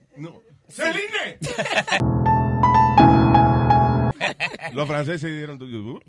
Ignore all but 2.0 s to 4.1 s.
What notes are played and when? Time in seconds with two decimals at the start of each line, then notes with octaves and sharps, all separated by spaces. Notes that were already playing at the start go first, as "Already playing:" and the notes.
Already playing: E1 D2 C#3 E3
2.26 A5
2.63 B5
2.74 A5
2.98 E1 D2 C#3 E3 G#5
3.34 G#5
3.70 G#5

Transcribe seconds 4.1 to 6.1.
Los franceses dieron